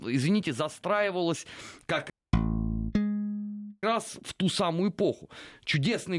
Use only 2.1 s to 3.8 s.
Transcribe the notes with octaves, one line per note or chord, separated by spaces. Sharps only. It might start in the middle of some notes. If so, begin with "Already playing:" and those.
A1
G#3